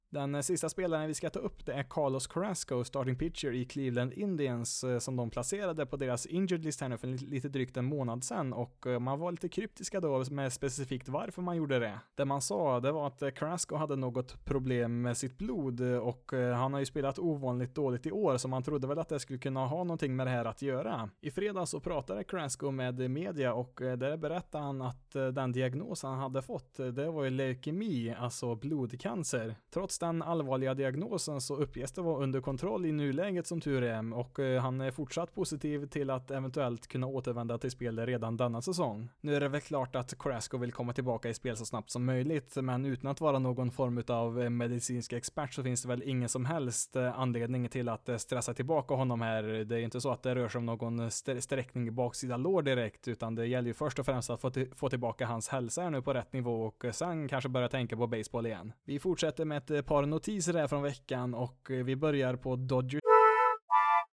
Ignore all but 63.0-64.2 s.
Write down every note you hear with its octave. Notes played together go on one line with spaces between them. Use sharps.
A4 B4 E6
F5 A5 B5 D6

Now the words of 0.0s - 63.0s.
Den sista spelaren vi ska ta upp det är Carlos Carrasco, starting pitcher i Cleveland Indians, eh, som de placerade på deras injured list här nu för lite drygt en månad sedan och eh, man var lite kryptiska då med specifikt varför man gjorde det. Det man sa, det var att Carrasco hade något problem med sitt blod eh, och han har ju spelat ovanligt dåligt i år så man trodde väl att det skulle kunna ha någonting med det här att göra. I fredags så pratade Carrasco med media och där berättade han att den diagnos han hade fått, det var ju leukemi, alltså blodcancer. Trots den allvarliga diagnosen så uppges det vara under kontroll i nuläget som tur är och eh, han är fortsatt positiv till att eventuellt kunna återvända till spel redan denna säsong. Nu är det väl klart att Carrasco vill komma tillbaka i spel så snabbt som möjligt, men utan att vara någon form av eh, medicinsk expert så finns det väl ingen som helst eh, anledning till att stressa tillbaka honom här. Det är inte så att det rör sig om någon sträckning i baksida lår direkt, utan det gäller ju först och främst att få, få tillbaka hans hälsa här nu på rätt nivå och sen kanske börja tänka på baseball igen. Vi fortsätter med ett par notiser här från veckan och eh, vi börjar på Dodger